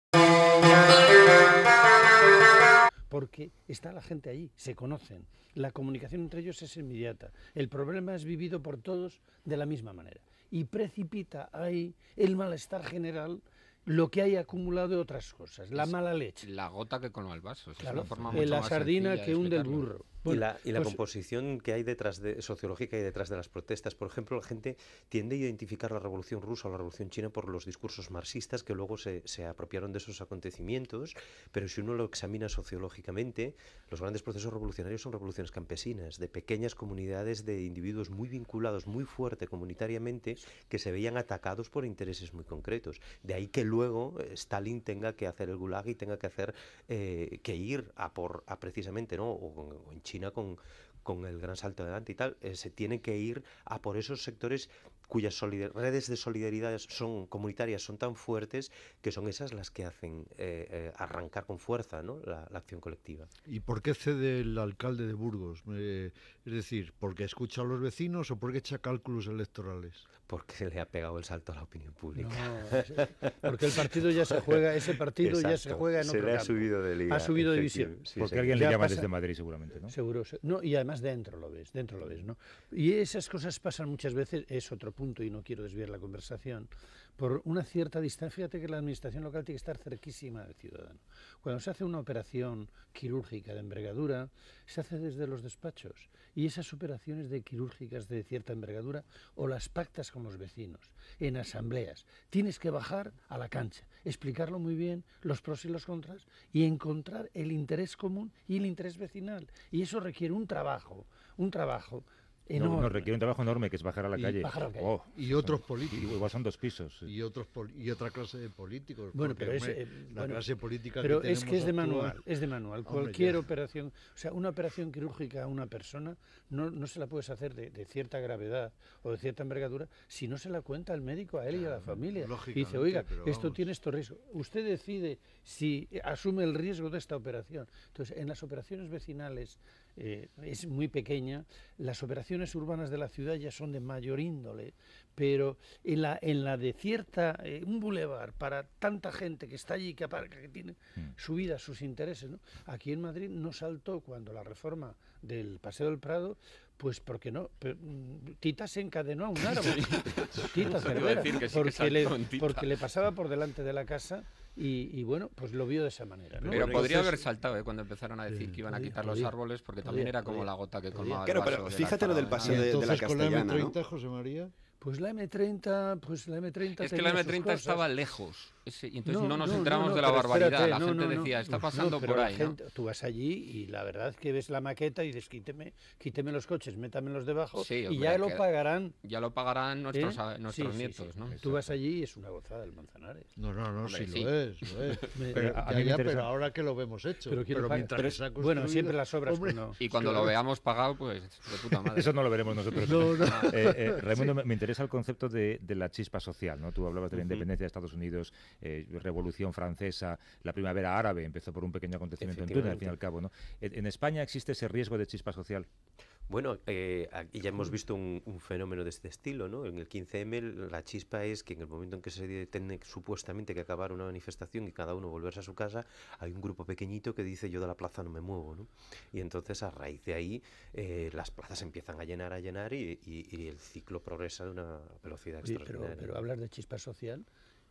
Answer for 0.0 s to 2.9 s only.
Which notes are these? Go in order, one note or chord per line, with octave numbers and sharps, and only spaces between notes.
E3
E3
F3
C4
G3
F3
A#3
A3
A3
G3
A3
A#3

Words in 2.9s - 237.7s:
porque está la gente allí, se conocen. La comunicación entre ellos es inmediata. El problema es vivido por todos de la misma manera. Y precipita ahí el malestar general lo que hay acumulado de otras cosas, la mala leche. La gota que colma el vaso. es una forma mucho la sardina que hunde el burro y la, y la pues composición que hay detrás de, sociológica y detrás de las protestas. Por ejemplo, la gente tiende a identificar la revolución rusa o la revolución china por los discursos marxistas que luego se, se apropiaron de esos acontecimientos, pero si uno lo examina sociológicamente, los grandes procesos revolucionarios son revoluciones campesinas, de pequeñas comunidades de individuos muy vinculados, muy fuerte comunitariamente, que se veían atacados por intereses muy concretos. De ahí que luego eh, Stalin tenga que hacer el gulag y tenga que hacer eh, que ir a por a precisamente no o en China con, con el gran salto adelante y tal, eh, se tiene que ir a por esos sectores cuyas redes de solidaridad son comunitarias son tan fuertes que son esas las que hacen eh, eh, arrancar con fuerza ¿no? la, acción colectiva. ¿Y por qué cede el alcalde de Burgos? es decir, ¿porque escucha a los vecinos o porque echa cálculos electorales? Porque le ha pegado el salto a la opinión pública. porque el partido ya se juega, ese partido ya se juega en otro Se le ha subido de liga. Ha subido de división. porque alguien le llama desde Madrid seguramente, ¿no? Seguro. No, y además dentro lo ves, dentro lo ves, ¿no? Y esas cosas pasan muchas veces, es otro punto y no quiero desviar la conversación, por una cierta distancia. Fíjate que la administración local tiene que estar cerquísima del ciudadano. Cuando se hace una operación quirúrgica de envergadura, se hace desde los despachos. Y esas operaciones de quirúrgicas de cierta envergadura o las pactas con los vecinos, en asambleas. Tienes que bajar a la cancha, explicarlo muy bien, los pros y los contras, y encontrar el interés común y el interés vecinal. Y eso requiere un trabajo, un trabajo no, requiere un trabajo enorme que es bajar a la calle. Oh, y otros políticos. igual son dos pisos. Y otros y otra clase de políticos. Bueno, pero es, eh, la clase política Pero es que es de manual, es de manual. Cualquier operación, o sea, una operación quirúrgica a una persona no, no se la puedes hacer de, cierta gravedad o de cierta envergadura si no se la cuenta el médico a él y a la familia. Y dice, oiga, esto tiene estos riesgos. Usted decide si asume el riesgo de esta operación. Entonces, en las operaciones vecinales eh, es muy pequeña. Las operaciones urbanas de la ciudad ya son de mayor índole, pero en la, en la de cierta, eh, un bulevar para tanta gente que está allí, que aparca, que tiene mm. su vida, sus intereses, ¿no? aquí en Madrid no saltó cuando la reforma del Paseo del Prado pues porque no, mm, Tita se encadenó a un árbol. Tita Cervera, porque, le, porque le pasaba por delante de la casa y, bueno, pues lo vio de esa manera. Pero podría haber saltado ¿eh? cuando empezaron a decir que iban a quitar los árboles, porque también era como la gota que colmaba Claro, pero fíjate lo del paseo de, la Castellana. Con la M30, José María? Pues la M30, pues la M30 Es que la M30 estaba lejos. Y entonces no, nos enteramos de la barbaridad. la gente decía, está pasando por ahí. tú vas allí y la verdad es que ves la maqueta y dices, quíteme, quíteme los coches, métamelos debajo y ya lo pagarán. Ya lo pagarán nuestros, ¿Eh? nuestros nietos, ¿no? Tú vas allí y es una gozada el Manzanares. No, no, no, sí, lo es, lo es. pero, ahora que lo vemos hecho. Pero, mientras Bueno, siempre las obras. y cuando lo veamos pagado, pues de puta madre. Eso no lo veremos nosotros. No, no. Eh, eh, Raimundo, me interesa el concepto de, la chispa social, ¿no? Tú hablabas de la independencia de Estados Unidos, eh, Revolución Francesa, la primavera árabe empezó por un pequeño acontecimiento en Túnez, al fin y al cabo, ¿no? ¿En España existe ese riesgo de chispa social? Bueno, eh, aquí ya hemos visto un, fenómeno de este estilo, ¿no? En el 15M la chispa es que en el momento en que se tiene supuestamente que acabar una manifestación y cada uno volverse a su casa, hay un grupo pequeñito que dice yo de la plaza no me muevo, ¿no? Y entonces a raíz de ahí eh, las plazas empiezan a llenar, a llenar y, el ciclo progresa de una velocidad extraordinaria. Pero, pero hablar de chispa social